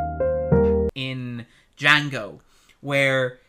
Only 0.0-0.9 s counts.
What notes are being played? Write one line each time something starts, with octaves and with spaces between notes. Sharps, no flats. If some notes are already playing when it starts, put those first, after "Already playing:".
Already playing: D#2 D#3 F5
C5
D#2 D#3 G3 A#4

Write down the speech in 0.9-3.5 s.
in Django, where